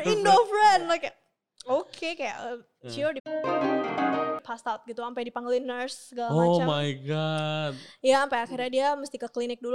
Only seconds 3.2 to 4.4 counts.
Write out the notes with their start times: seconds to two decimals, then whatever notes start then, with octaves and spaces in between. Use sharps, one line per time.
3.26 D#4
3.44 D#4 F4 A#4 C5
3.61 C#4 D#4 G4
3.84 F#3 A3 A#3
3.97 F#3 G#3 C#4 D#4 F#5
4.13 D#4 A#4 D#5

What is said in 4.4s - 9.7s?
passed out gitu sampai dipanggilin nurse segala Oh macam. my god. Ya sampai akhirnya dia mesti ke klinik dulu